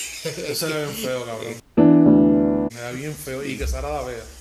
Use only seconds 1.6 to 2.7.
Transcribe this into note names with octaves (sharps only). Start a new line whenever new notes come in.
E3 B3 D4
D2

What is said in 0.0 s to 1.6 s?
Eso era bien feo, cabrón.